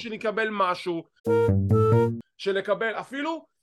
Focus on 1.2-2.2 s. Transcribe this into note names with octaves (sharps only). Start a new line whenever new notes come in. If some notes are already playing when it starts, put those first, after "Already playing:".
A2 A#4
G2
A2 A4
A#2 A#4